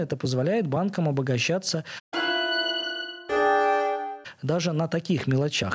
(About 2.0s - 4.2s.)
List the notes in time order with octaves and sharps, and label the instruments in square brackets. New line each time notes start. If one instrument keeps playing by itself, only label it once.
[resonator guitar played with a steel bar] E4 F4 E5 [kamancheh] F#6
[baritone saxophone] D4 [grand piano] G#4 [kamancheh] G5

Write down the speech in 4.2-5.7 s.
даже на таких мелочах.